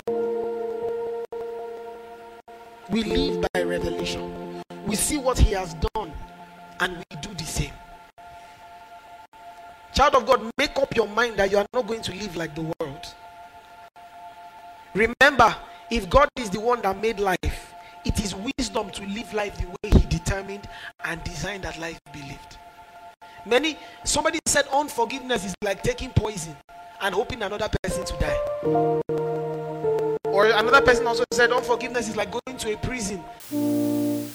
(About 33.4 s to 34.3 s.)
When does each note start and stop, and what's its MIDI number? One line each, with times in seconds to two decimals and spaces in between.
33.52 34.29 46
33.52 34.29 62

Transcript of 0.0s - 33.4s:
We live by revelation. We see what he has done and we do the same. Child of God, make up your mind that you are not going to live like the world. Remember, if God is the one that made life, it is wisdom to live life the way He determined and designed that life be lived. Many, somebody said unforgiveness is like taking poison and hoping another person to die. Or another person also said unforgiveness is like going to a prison